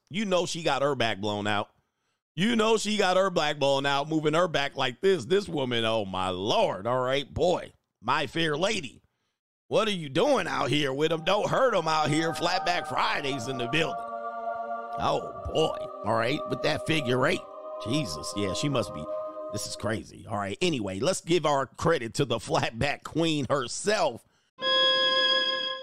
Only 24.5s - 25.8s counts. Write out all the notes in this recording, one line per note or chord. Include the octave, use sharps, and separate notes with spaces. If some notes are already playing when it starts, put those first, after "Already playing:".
C5 G#6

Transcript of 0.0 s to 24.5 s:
You know she got her back blown out. You know she got her black blown out, moving her back like this. This woman, oh my lord. All right, boy, my fair lady. What are you doing out here with them? Don't hurt them out here. Flatback Fridays in the building. Oh boy. All right, with that figure eight. Jesus, yeah, she must be. This is crazy. All right. Anyway, let's give our credit to the flatback queen herself,